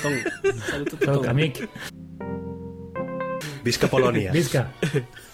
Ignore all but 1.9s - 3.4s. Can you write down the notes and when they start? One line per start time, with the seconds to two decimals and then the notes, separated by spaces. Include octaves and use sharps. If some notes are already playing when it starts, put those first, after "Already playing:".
Already playing: F2 E3 G3 C4
2.20 F2 C3 G3 A#4
2.95 C#3 F3 G#3 C4 C5
3.08 C5
3.20 C5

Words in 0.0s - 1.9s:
Salud, Saludo, Kamik.